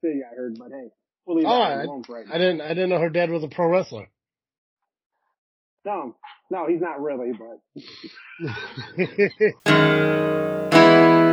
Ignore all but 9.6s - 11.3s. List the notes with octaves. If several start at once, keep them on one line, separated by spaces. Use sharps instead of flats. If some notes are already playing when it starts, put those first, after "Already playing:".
F#2 D#3 G#3
E3 G#3 B3 E4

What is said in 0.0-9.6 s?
City, I heard, but hey, we'll leave Oh, that I, alone for right now. I didn't, I didn't know her dad was a pro wrestler. No, no, he's not really, but.